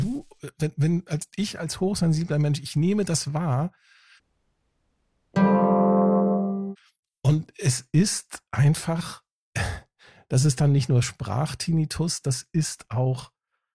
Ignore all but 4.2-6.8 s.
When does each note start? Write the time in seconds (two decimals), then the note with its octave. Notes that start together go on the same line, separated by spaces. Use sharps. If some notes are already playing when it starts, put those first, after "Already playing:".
5.36 F2 G3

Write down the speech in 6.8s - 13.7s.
und es ist einfach, das ist dann nicht nur Sprachtinitus, das ist auch,